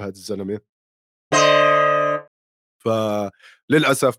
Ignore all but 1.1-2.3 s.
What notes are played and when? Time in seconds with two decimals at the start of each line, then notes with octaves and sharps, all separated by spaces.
1.32 D3 C5 D#5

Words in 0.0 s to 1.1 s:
هذا الزلمة.